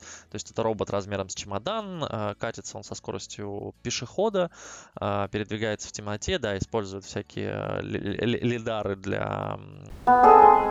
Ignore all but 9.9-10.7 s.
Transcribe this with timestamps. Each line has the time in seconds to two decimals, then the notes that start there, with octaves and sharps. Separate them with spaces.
10.07 B3
10.23 C4 G#4 A4 D#5
10.38 G#3 C6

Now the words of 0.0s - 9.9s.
То есть это робот размером с чемодан, а, катится он со скоростью пешехода, передвигается в темноте, да, использует всякие лидары для